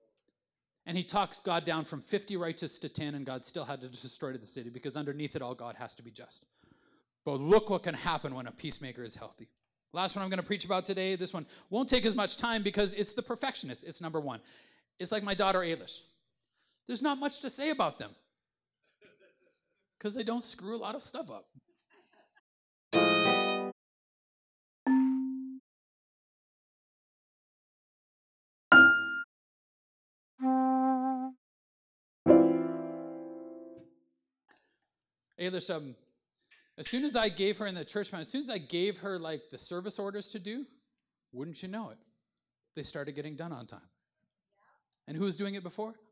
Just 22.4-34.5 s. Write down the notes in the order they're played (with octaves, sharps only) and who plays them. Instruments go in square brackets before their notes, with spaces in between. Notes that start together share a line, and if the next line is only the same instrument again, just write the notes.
[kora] A2 F3 G#3 [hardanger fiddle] D#5
[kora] G3 B3
[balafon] C4
[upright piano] F6
[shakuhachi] C4
[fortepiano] E3 C4 E4 F4 D5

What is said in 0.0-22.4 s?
And he talks God down from 50 righteous to 10, and God still had to destroy the city because underneath it all, God has to be just. But look what can happen when a peacemaker is healthy. Last one I'm going to preach about today. This one won't take as much time because it's the perfectionist. It's number one. It's like my daughter Ailish. There's not much to say about them because they don't screw a lot of stuff up.